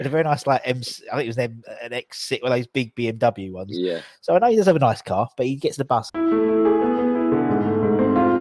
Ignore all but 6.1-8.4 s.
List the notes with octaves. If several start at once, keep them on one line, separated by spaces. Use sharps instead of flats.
E4
A3
E4
G#4
B3
B3
E4
D3
G#2
A3
G#2
C4
F4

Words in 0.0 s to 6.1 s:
a very nice like M. I think it was an, an X6, one of those big BMW ones. Yeah, So I know he does have a nice car, but he gets the bus